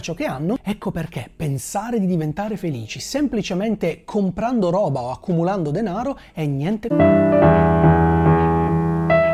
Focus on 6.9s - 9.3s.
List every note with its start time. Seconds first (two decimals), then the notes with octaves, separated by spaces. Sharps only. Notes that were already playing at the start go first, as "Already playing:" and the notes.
Already playing: E3 D4
6.99 G2 E5
7.32 D5
7.42 E2 E5
7.84 E2
8.26 E2
8.68 E2
9.10 E5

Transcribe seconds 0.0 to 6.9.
ciò che hanno. Ecco perché pensare di diventare felici semplicemente comprando comprando roba o accumulando denaro è niente